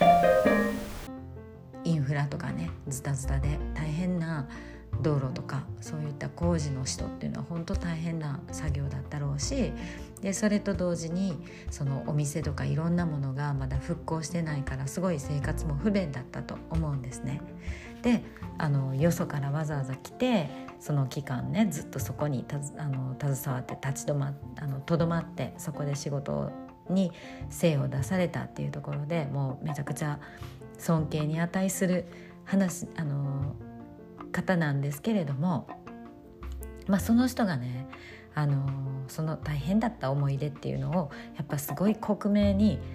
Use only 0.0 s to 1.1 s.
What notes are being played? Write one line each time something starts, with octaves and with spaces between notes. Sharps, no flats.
F3 D5 F5
C5 D#5
G#3 C4 A#4 D5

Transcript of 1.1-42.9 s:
インフラとかねズタズタで大変な道路とかそういった工事の人っていうのは本当大変な作業だったろうしでそれと同時にそのお店とかいろんなものがまだ復興してないからすごい生活も不便だったと思うんですね。であのよそからわざわざ来てその期間ねずっとそこにたずあの携わって立ち止まあのとどまってそこで仕事に精を出されたっていうところでもうめちゃくちゃ尊敬に値する話あの方なんですけれども、まあ、その人がねあのその大変だった思い出っていうのをやっぱすごい克明に